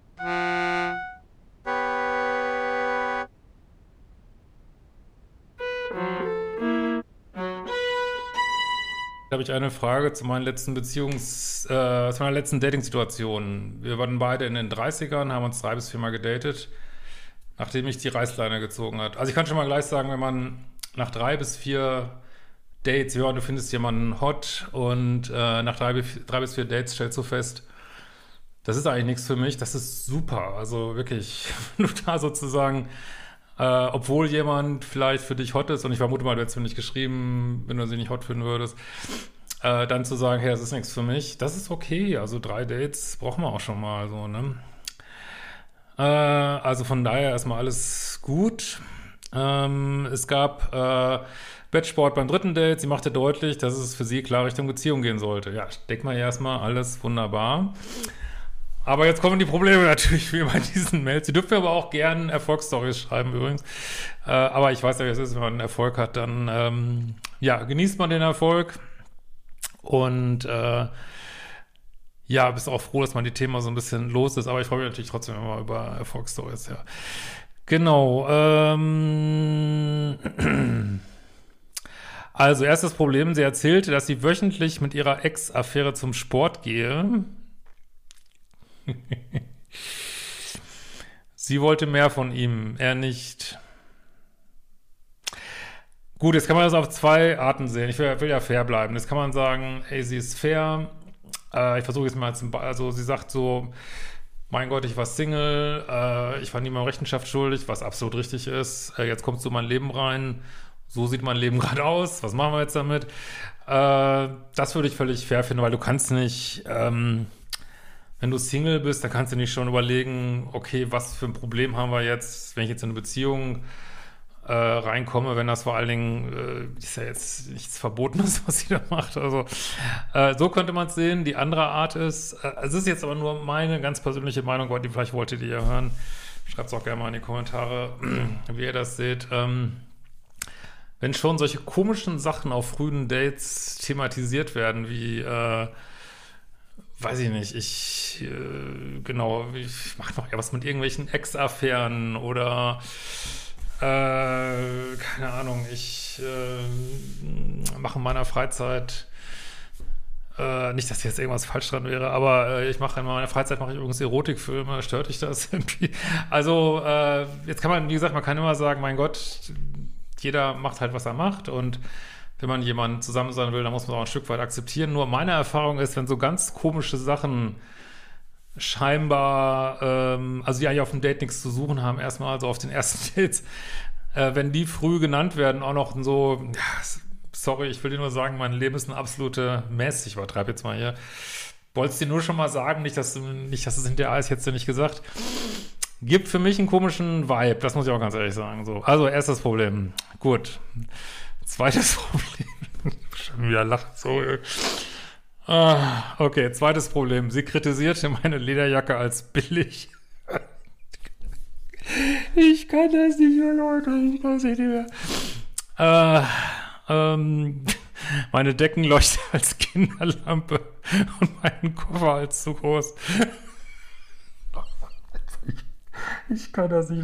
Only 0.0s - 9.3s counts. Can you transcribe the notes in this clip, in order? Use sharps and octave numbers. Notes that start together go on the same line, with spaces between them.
F3 F#5
B3 G4 B4 C#5
B4
F3 F#3
A4
A#3 E4
F#3
B4
B5